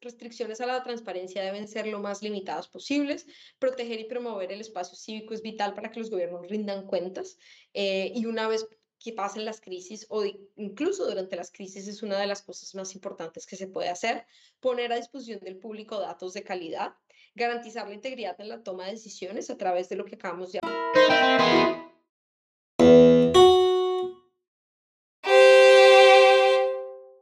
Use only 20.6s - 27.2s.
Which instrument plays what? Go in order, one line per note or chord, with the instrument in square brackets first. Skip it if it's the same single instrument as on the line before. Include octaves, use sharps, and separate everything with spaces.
[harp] E4 A#4
[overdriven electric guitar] D#4 [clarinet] C5
[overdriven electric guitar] C4 [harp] D#5 E5 [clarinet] G5
[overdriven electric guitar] C4
[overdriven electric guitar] B3 G#4 [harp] B4 C6
[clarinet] E4 [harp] F#4 D#6
[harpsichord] E2
F#4
[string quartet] G4 C5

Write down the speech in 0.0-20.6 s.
Restricciones a la transparencia deben ser lo más limitadas posibles. Proteger y promover el espacio cívico es vital para que los gobiernos rindan cuentas. Eh, y una vez que pasen las crisis o incluso durante las crisis es una de las cosas más importantes que se puede hacer. Poner a disposición del público datos de calidad garantizar la integridad en la toma de decisiones a través de lo que acabamos de